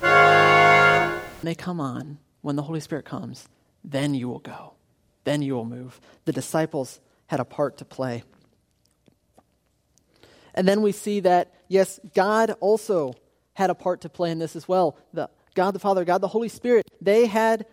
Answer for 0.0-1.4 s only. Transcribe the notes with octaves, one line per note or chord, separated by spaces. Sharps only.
G#2 D#3 F4 C#5 F5 F#5